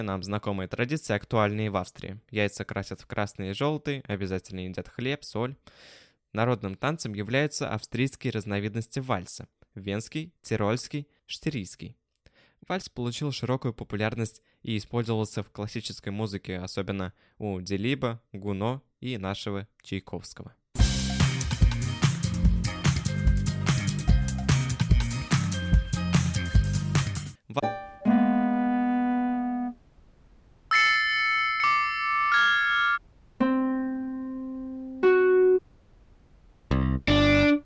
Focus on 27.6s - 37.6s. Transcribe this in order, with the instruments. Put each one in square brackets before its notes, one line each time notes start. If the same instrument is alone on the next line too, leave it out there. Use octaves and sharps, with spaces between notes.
[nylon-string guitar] D5 G5
[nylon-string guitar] G#3 A#3 [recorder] B3
[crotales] E6 A6 C7 C#7
D6 C#7
F6 G#6
[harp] C4
F#4
[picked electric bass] C2
[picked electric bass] G1 [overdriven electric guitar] D4